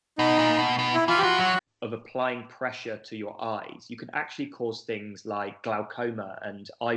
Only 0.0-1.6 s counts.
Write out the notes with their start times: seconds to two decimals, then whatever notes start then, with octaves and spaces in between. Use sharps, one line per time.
0.18 B2 D#4
0.39 A#2
0.59 B2
0.79 B2
0.94 E4
1.08 E3 F4
1.18 G4
1.23 F3 F#4
1.38 F#3